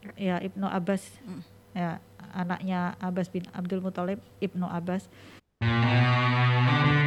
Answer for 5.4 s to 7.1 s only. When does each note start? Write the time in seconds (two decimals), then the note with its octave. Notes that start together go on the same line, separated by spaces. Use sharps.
5.62 A#2
5.82 B2
6.67 D3
6.84 D3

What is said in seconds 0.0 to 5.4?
ya Ibnu Abbas. Mm. ya anaknya Abbas bin Abdul Muthalib Ibnu Abbas